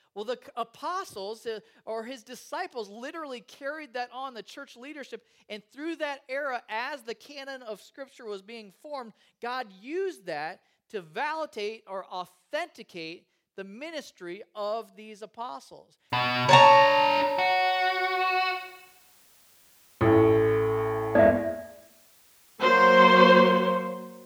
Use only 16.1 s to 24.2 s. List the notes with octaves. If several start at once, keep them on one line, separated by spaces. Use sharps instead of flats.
B2
D4 A#4 C#5 A5 A#5
F#4
A1 A2
G#1 E2 D5 E5
F#3 A#3 C5 C#5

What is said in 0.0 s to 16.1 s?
Well, the apostles uh, or his disciples literally carried that on the church leadership and through that era as the canon of scripture was being formed, God used that to validate or authenticate the ministry of these apostles.